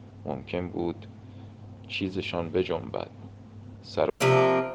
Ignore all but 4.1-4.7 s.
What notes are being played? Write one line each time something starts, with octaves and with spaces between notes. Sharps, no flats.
C3 F3 A#3 D4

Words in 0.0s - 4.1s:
ممکن بود چیزشان بجنبد. سر